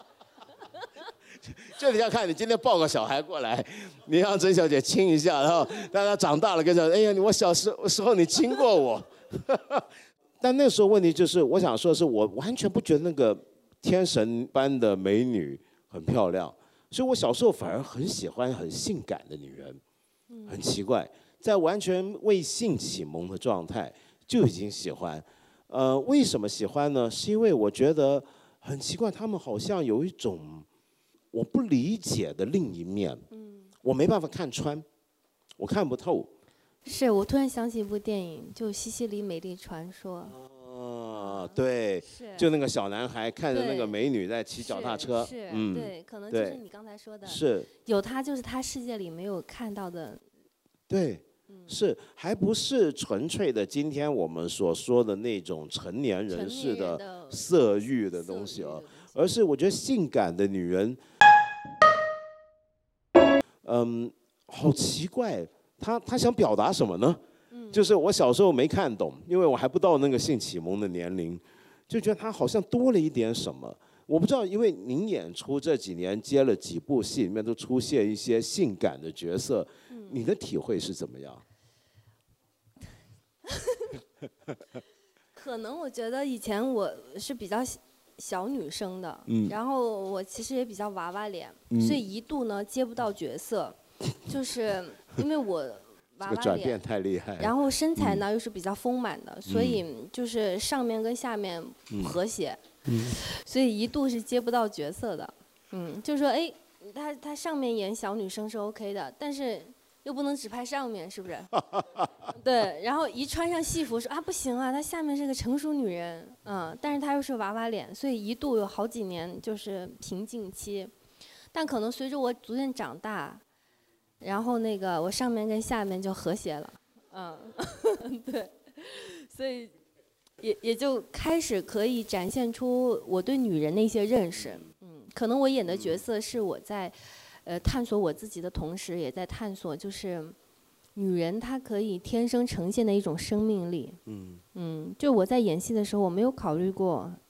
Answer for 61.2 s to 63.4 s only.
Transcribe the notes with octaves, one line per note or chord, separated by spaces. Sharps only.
G#5
D#5
C#4 E4 C#5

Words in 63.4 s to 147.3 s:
嗯，好奇怪，他他想表达什么呢？就是我小时候没看懂，因为我还不到那个性启蒙的年龄。就觉得他好像多了一点什么，我不知道，因为您演出这几年接了几部戏，里面都出现一些性感的角色，你的体会是怎么样？可能我觉得以前我是比较小女生的，然后我其实也比较娃娃脸，所以一度呢接不到角色，就是因为我。这个转变太厉害，然后身材呢又是比较丰满的，所以就是上面跟下面和谐，所以一度是接不到角色的。嗯，就说哎，他他上面演小女生是 OK 的，但是 又不能只拍上面，是不是？对，然后一穿上戏服说啊不行啊，她下面是个成熟女人，嗯，但是她又是娃娃脸，所以一度有好几年就是瓶颈期，但可能随着我逐渐长大。然后那个我上面跟下面就和谐了，嗯，对，所以也也就开始可以展现出我对女人的一些认识，嗯，可能我演的角色是我在呃探索我自己的同时，也在探索就是女人她可以天生呈现的一种生命力，嗯嗯，就我在演戏的时候，我没有考虑过